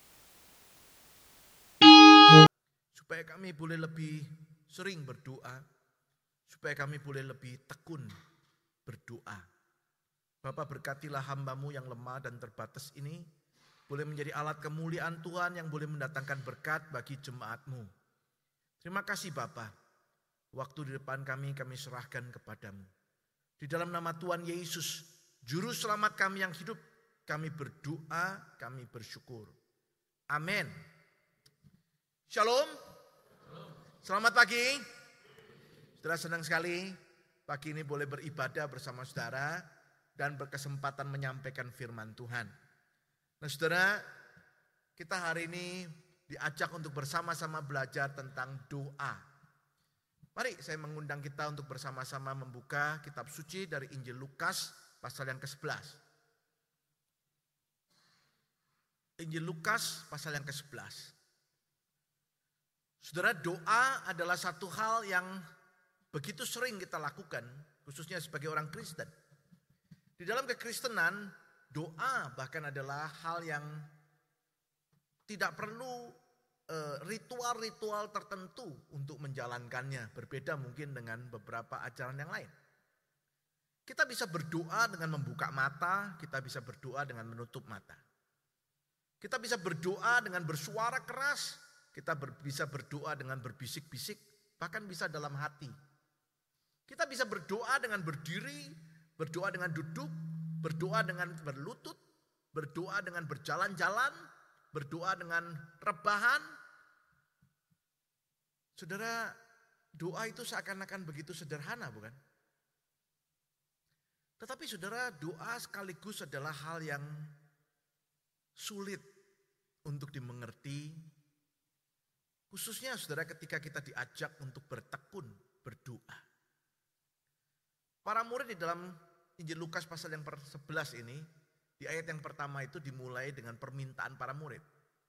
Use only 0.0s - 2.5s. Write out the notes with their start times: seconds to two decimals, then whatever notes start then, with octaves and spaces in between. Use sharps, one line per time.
1.82 D#4 G#4
2.29 D#3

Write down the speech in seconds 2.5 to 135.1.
Supaya kami boleh lebih sering berdoa, supaya kami boleh lebih tekun berdoa. Bapak berkatilah hambamu yang lemah dan terbatas ini, boleh menjadi alat kemuliaan Tuhan yang boleh mendatangkan berkat bagi jemaatmu. Terima kasih Bapak, waktu di depan kami kami serahkan kepadamu. Di dalam nama Tuhan Yesus, Juru selamat kami yang hidup, kami berdoa, kami bersyukur. Amin. Shalom. Selamat pagi. Saudara senang sekali pagi ini boleh beribadah bersama saudara dan berkesempatan menyampaikan firman Tuhan. Nah saudara, kita hari ini diajak untuk bersama-sama belajar tentang doa. Mari saya mengundang kita untuk bersama-sama membuka kitab suci dari Injil Lukas pasal yang ke-11. Injil Lukas pasal yang ke-11. Saudara, doa adalah satu hal yang begitu sering kita lakukan, khususnya sebagai orang Kristen. Di dalam kekristenan, doa bahkan adalah hal yang tidak perlu ritual-ritual tertentu untuk menjalankannya. Berbeda mungkin dengan beberapa ajaran yang lain. Kita bisa berdoa dengan membuka mata, kita bisa berdoa dengan menutup mata. Kita bisa berdoa dengan bersuara keras, kita ber, bisa berdoa dengan berbisik-bisik, bahkan bisa dalam hati. Kita bisa berdoa dengan berdiri, berdoa dengan duduk, berdoa dengan berlutut, berdoa dengan berjalan-jalan, berdoa dengan rebahan. Saudara, doa itu seakan-akan begitu sederhana, bukan? Tetapi saudara, doa sekaligus adalah hal yang sulit untuk dimengerti. Khususnya saudara ketika kita diajak untuk bertekun, berdoa. Para murid di dalam Injil Lukas pasal yang per-11 ini, di ayat yang pertama itu dimulai dengan permintaan para murid.